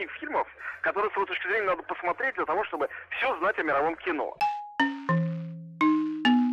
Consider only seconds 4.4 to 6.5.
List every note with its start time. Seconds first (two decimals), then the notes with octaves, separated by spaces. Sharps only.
4.41 G#5
4.80 C#4
5.09 E3
5.81 D#4
6.25 B3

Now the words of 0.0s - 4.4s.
фильмов, которые, с его точки зрения, надо посмотреть для того, чтобы все знать о мировом кино.